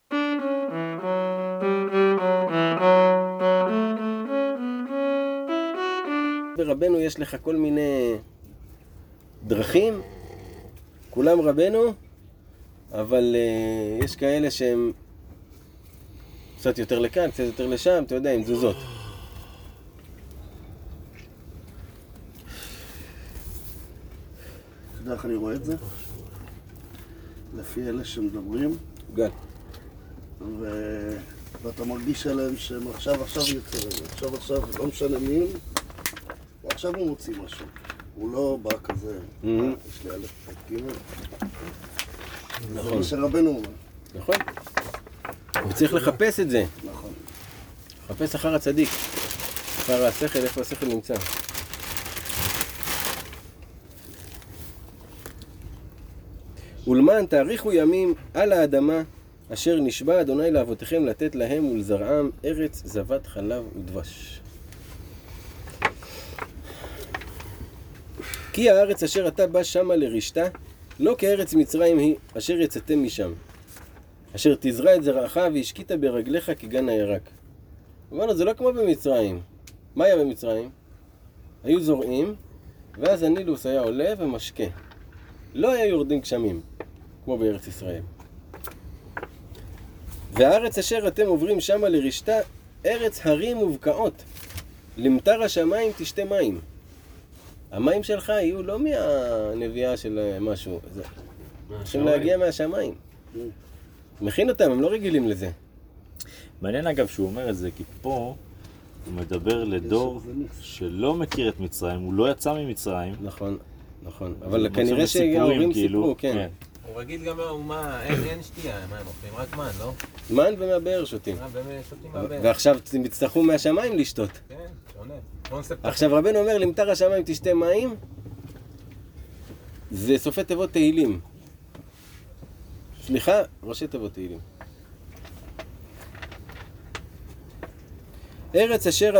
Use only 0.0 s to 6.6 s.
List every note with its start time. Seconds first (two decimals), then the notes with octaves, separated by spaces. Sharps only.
0.12 D4
0.42 C#4
0.72 E3
1.01 F#3
1.61 G3
1.90 G3
2.20 F#3
2.50 E3
2.80 F#3
3.40 F#3
3.70 A3
3.99 A3
4.28 C#4
4.59 B3
4.88 C#4
5.48 E4
5.77 F#4
6.07 D4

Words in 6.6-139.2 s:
ברבנו יש לך כל מיני דרכים, כולם רבנו, אבל uh, יש כאלה שהם קצת יותר לכאן, קצת יותר לשם, אתה יודע, עם תזוזות. יודע איך אני רואה את זה? לפי אלה שמדברים, גל. ו... ואתה מרגיש עליהם שהם עכשיו עכשיו לזה, עכשיו עכשיו, לא משנה מי הם, ועכשיו הוא מוציא משהו. הוא לא בא כזה, מהמם. יש לי א', ב', ג', זה נכון. מה שרבנו אומר. נכון. הוא צריך לחפש את זה, נכון. לחפש אחר הצדיק, אחר השכל, איפה השכל נמצא. ולמען תאריכו ימים על האדמה אשר נשבע אדוני לאבותיכם לתת להם ולזרעם ארץ זבת חלב ודבש. כי הארץ אשר אתה בא שמה לרשתה, לא כארץ מצרים היא, אשר יצאתם משם. אשר תזרע את זרעך והשקית ברגליך כגן הירק. אמרנו, זה לא כמו במצרים. מה היה במצרים? היו זורעים, ואז הנילוס היה עולה ומשקה. לא היה יורדים גשמים, כמו בארץ ישראל. והארץ אשר אתם עוברים שמה לרשתה, ארץ הרים ובקעות. למטר השמיים תשתה מים. המים שלך יהיו לא מהנביאה של אה, משהו, זה צריכים להגיע מהשמיים. מכין אותם, הם לא רגילים לזה. מעניין אגב שהוא אומר את זה, כי פה הוא מדבר לדור שלא מכיר את מצרים, הוא לא יצא ממצרים. נכון, נכון. אבל כנראה שההורים כאילו, סיפרו, כן. הוא רגיל גם לאומה, אין שתייה, מה הם אוכלים? רק מן, לא? מן ומהבאר שותים. ועכשיו הם יצטרכו מהשמיים לשתות. כן, שונה. עכשיו רבנו אומר, למטר השמיים תשתה מים, זה סופי תיבות תהילים. סליחה, ראשי תיבות תהילים. ארץ אשר